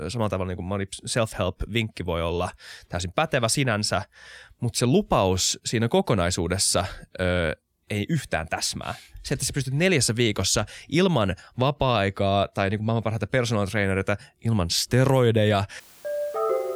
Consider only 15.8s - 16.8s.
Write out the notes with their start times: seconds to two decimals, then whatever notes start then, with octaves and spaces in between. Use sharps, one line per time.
16.05 D5
16.34 A4 E5 G5 D#6 E6
16.49 F#4 G4 C5